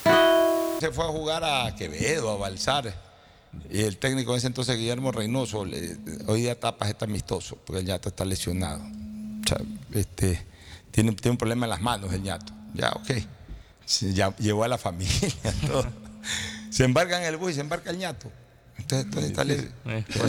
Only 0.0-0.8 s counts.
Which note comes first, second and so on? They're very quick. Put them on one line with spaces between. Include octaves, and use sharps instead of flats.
E4 F#4 D#5